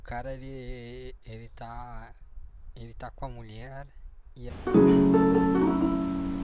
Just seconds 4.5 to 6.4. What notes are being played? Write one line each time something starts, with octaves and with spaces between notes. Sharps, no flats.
F#4
C#3 F#3 A3 E4 G#4
A4
A4
F#4
D#4
E4
E4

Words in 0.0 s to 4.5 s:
cara ele. ele tá. Ele tá com a mulher e